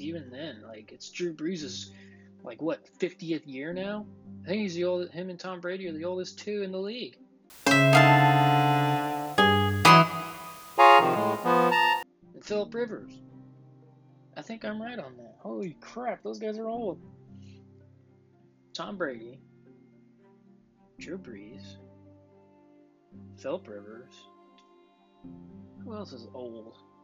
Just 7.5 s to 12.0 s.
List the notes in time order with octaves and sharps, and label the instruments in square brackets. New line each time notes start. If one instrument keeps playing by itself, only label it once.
[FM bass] C#3 [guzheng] C5 E5
[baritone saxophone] D3 [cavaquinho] D#4 F5 A5
[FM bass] G2 [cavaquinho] G#4
[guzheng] E3 C6 [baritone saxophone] F#3 [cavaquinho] E4 D#5 D#6
[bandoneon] F4 G#4 C#5 F5 G#5 A#5
C3 D#3 F3
A2 G#3
F3 B3
A5 A#5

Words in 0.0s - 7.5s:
Even then, like it's Drew Brees' like what 50th year now. I think he's the oldest. Him and Tom Brady are the oldest two in the league.